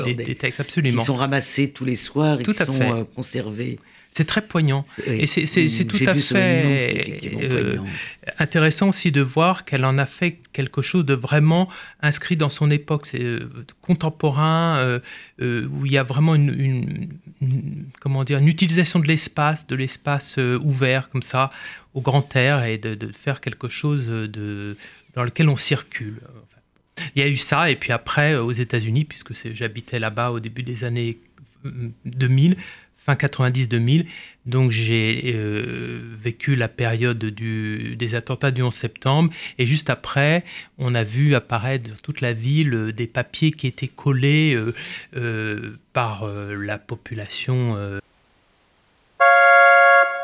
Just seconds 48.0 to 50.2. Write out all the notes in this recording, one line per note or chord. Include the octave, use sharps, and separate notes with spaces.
C#5 F5